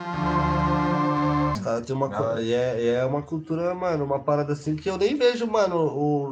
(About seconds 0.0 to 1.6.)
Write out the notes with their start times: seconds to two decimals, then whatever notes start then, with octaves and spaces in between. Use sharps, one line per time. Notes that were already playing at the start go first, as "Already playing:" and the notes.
Already playing: F3
0.13 D2
0.26 C5
0.39 F3
0.65 D3
0.91 D3
1.17 D2